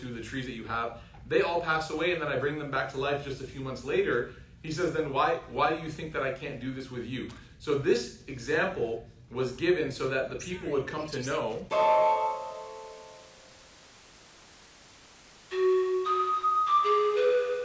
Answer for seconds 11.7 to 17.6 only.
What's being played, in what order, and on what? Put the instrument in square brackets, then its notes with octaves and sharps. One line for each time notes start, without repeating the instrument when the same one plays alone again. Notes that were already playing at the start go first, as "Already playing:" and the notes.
[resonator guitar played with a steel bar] A4 C5 C#5 D#5 E5
[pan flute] F#4
D#6
D6
G#4
B4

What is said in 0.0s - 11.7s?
to, the trees that you have, they all pass away and then I bring them back to life just a few months later. He says, then why, why do you think that I can't do this with you? So this example was given so that the people would come to know